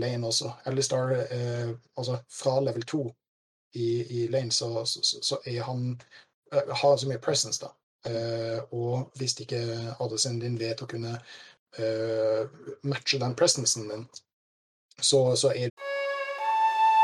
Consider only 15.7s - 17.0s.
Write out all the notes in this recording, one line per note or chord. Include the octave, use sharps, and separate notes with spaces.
C#5
A5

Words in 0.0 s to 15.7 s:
lane også. Alistar, eh, altså fra level 2 i, i lane, så, så, så er han eh, har så mye presence, da. Eh, og hvis ikke ADC-en din vet å kunne eh, matche den presencen din, så, så er